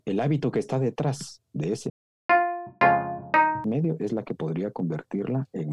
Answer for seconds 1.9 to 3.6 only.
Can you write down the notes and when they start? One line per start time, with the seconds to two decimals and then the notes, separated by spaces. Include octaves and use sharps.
2.29 F4
2.81 F2 C#3 F3 G#3 F4
3.34 D#4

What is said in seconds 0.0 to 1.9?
el hábito que está detrás de ese